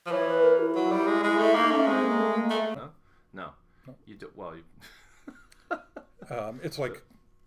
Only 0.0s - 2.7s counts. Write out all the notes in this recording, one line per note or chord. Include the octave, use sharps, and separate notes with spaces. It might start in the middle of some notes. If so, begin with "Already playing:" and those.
F3
E3 C#5
B4
A#4
E4
F#3
G3
G#3
G#3
A3
A#3 D#4
A3 C#4
G#3 C4
A#3
A3
A#3
A3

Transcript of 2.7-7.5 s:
No. No. no. You do well. You um, it's like